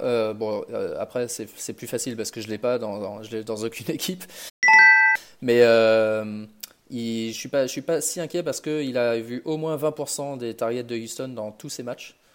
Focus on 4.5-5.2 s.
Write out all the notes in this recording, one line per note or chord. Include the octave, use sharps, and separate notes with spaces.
B6
A5
B6
G6